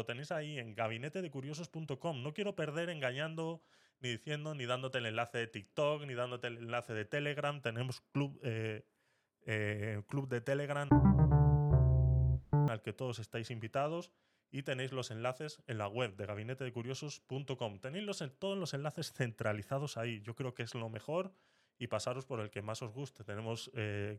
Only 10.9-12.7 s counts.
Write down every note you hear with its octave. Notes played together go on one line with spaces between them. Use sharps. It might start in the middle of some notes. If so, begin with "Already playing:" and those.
D2 C3 D4
G3
D#3
D3
D2 C3
D3